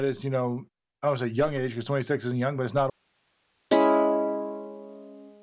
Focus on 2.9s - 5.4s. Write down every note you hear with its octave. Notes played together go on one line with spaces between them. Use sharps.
G#3 C#4 E4 B5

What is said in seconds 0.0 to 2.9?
his, you know, I would say young age because 26 isn't young, but it's not